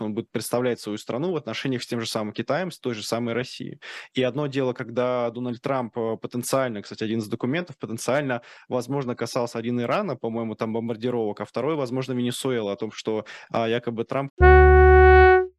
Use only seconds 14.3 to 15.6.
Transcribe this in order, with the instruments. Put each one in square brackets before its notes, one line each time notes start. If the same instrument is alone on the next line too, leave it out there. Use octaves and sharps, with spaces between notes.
[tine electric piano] D2 [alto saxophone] F#4